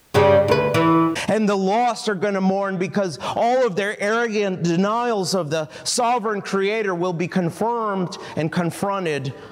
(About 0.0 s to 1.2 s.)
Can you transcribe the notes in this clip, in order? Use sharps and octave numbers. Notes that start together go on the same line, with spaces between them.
G2 C#3 G3
D2 B4
E3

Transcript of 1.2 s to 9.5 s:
And the lost are going to mourn because all of their arrogant denials of the sovereign creator will be confirmed and confronted